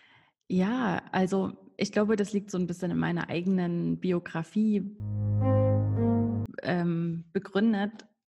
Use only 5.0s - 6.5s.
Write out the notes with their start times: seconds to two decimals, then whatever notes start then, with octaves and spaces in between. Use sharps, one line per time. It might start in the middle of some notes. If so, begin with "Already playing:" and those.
Already playing: G#1 G#2
5.41 C4
5.97 A#3